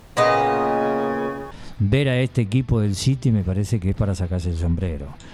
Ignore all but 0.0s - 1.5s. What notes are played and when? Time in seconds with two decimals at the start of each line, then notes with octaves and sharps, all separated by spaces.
0.17 A#2 C#3 B3 D#5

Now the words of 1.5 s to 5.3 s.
ver a este equipo del City me parece que es para sacarse el sombrero.